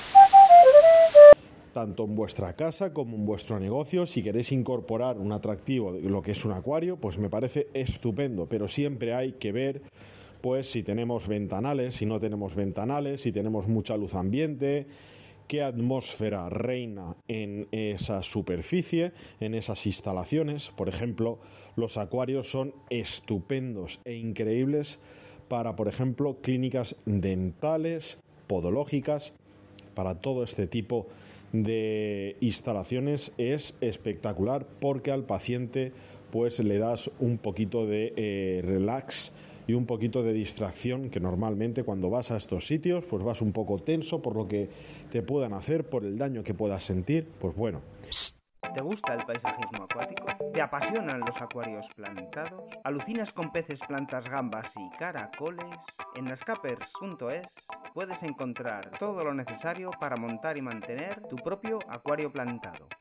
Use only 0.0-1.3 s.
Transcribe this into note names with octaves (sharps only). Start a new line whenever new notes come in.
G5
G5
F5
C5
D5
E5
D5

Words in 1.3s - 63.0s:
tanto en vuestra casa como en vuestro negocio. Si queréis incorporar un atractivo lo que es un acuario, pues me parece estupendo, pero siempre hay que ver pues si tenemos ventanales, si no tenemos ventanales, si tenemos mucha luz ambiente, qué atmósfera reina en esa superficie, en esas instalaciones. Por ejemplo, los acuarios son estupendos e increíbles para, por ejemplo, clínicas dentales, podológicas, para todo este tipo de instalaciones es espectacular porque al paciente pues le das un poquito de eh, relax y un poquito de distracción que normalmente cuando vas a estos sitios pues vas un poco tenso por lo que te puedan hacer, por el daño que puedas sentir, pues bueno. ¿Te gusta el paisajismo acuático? ¿Te apasionan los acuarios plantados? ¿Alucinas con peces, plantas, gambas y caracoles? En nascapers.es puedes encontrar todo lo necesario para montar y mantener tu propio acuario plantado.